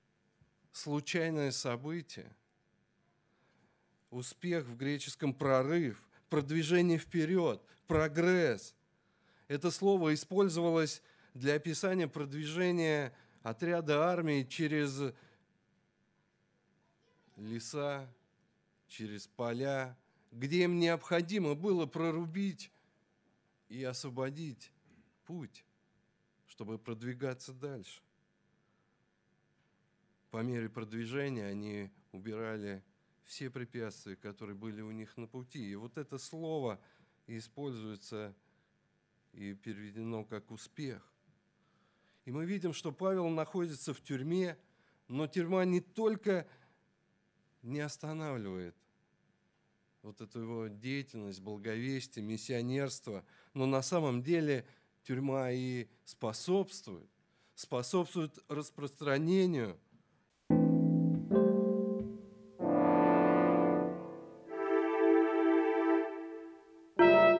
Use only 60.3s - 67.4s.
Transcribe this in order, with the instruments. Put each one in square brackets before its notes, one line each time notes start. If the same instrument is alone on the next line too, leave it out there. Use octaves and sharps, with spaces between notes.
[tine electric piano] E3 A3 C4 D4
G3 A3 G4 C5
[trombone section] F2 A2 D3 F3 B3 D4
[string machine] E4 G4 A4
[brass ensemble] F#1 G3 E5 [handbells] F4